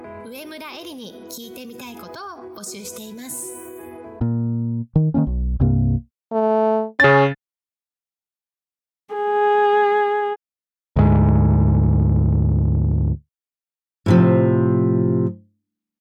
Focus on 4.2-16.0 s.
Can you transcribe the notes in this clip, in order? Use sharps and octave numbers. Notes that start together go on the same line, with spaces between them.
A#2
D#3
D#3 A3 A#3 C#4
B1
C2 G2 C3 A#3
A3
C#3 C#4 A6
G#4
D2 G#2
A2 C3 F3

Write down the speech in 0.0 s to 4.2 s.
上村えりに聞いてみたいことを募集しています。